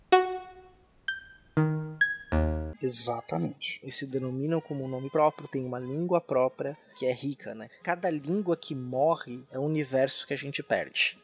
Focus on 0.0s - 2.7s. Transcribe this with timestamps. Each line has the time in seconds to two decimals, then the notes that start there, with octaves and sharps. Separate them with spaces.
0.12 F#4
1.08 G6
1.57 D#3
2.01 G#6
2.32 D#2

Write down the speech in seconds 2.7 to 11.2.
Exatamente. Eles se denominam como um nome próprio, tem uma língua própria que é rica, né? Cada língua que morre é um universo que a gente perde.